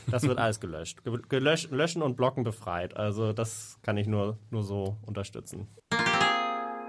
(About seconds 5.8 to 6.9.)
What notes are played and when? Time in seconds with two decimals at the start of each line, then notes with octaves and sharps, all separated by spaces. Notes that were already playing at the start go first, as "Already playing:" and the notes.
5.91 A#3
5.99 F4
6.06 G4
6.13 C4
6.21 G#4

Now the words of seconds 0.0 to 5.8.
Das wird alles gelöscht. Ge- Gelöscht, löschen und blocken befreit. Also das kann ich nur, nur so unterstützen.